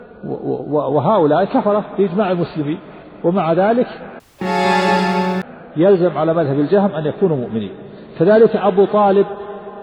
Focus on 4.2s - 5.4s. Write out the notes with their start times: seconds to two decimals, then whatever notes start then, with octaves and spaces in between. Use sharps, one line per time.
4.41 F#3 G#4 C#5 F5 A5
4.65 G3
4.88 F#3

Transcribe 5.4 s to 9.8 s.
يلزم على مذهب الجهم أن يكونوا مؤمنين. كذلك أبو طالب